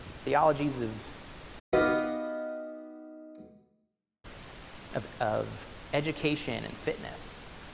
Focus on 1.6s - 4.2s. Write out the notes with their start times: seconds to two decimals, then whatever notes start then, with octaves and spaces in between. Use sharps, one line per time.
1.73 B3 D#4 F#4 G4 B4 F5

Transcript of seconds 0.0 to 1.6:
Theologies of,